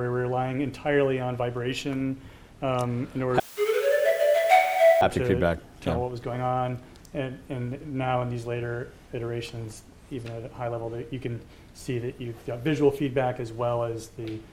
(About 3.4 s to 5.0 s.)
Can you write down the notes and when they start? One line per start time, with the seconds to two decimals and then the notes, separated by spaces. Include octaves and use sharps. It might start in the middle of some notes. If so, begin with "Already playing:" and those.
3.57 G#4
3.66 A4
3.73 B4
3.82 C#5
3.90 D5
4.04 E5
4.19 D5
4.34 E5
4.50 F#5
4.79 E5